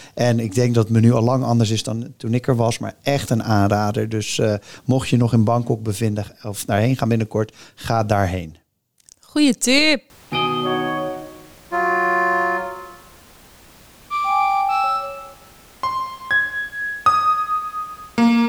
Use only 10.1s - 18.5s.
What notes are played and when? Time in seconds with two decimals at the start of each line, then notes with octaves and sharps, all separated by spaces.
10.32 B2 D#3 D#5 G#5 D7 D#7
10.65 D#4 F#4 C#5
11.72 F#3 F4
14.10 D6
14.24 G5 G#5
14.69 E6
14.83 C#5
15.83 C6
16.31 G#6
17.06 D#6
18.18 A#3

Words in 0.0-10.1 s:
En ik denk dat het menu al lang anders is dan toen ik er was, maar echt een aanrader. Dus eh, mocht je nog in Bangkok bevinden of daarheen gaan binnenkort, ga daarheen. Goeie tip.